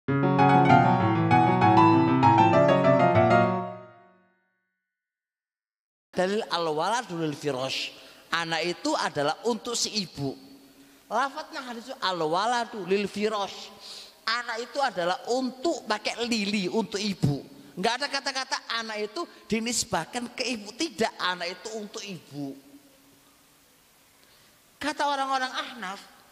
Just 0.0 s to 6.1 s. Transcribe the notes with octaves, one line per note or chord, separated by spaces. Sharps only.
C#3
F#3
C#3 F#5 G#5
F#5 G#5
F3
F#5
B2 F5 G5
F#3
A2
E3
B2 F#5 G#5
F#3
A2 F#5 G#5
E3 A5 B5
C3
C3
A2 G#5 A#5
F3 G5 A5
C#3 D5 E5
F#3 C#5 D#5
C3 D5 E5
F3 D#5 F5
A#2 E5 F#5
F#3 D#5 F5